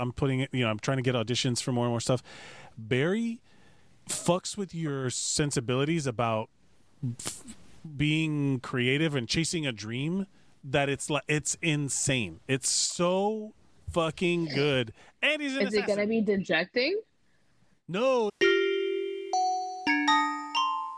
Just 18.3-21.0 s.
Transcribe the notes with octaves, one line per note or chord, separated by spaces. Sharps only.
F4 G4 F6 A#6
F#5
D4 A#5 G#6 C#7
A5 D#6 A#6
A#5 C6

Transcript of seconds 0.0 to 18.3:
I'm putting it, you know, I'm trying to get auditions for more and more stuff. Barry fucks with your sensibilities about f- being creative and chasing a dream that it's like it's insane. It's so fucking good. And he's an Is it gonna be dejecting? No,